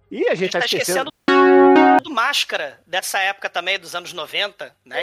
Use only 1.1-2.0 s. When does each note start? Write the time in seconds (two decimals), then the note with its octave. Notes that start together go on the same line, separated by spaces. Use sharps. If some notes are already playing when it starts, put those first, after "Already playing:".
1.28 C#4 F#4
1.76 D#4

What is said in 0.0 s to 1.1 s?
E a A gente gente tá tá esquecendo esquecendo.